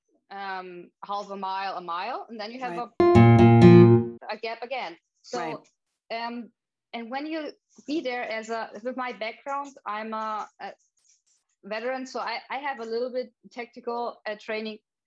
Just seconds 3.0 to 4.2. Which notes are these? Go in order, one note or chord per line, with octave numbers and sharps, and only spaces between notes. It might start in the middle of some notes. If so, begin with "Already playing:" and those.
Already playing: F4
A#2
A#2
F3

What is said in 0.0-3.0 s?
um half a mile, a mile, and then you have right.